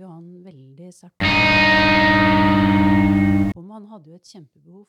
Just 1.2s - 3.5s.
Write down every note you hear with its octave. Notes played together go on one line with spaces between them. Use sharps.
G2 D#4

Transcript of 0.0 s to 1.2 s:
jo han veldig sterkt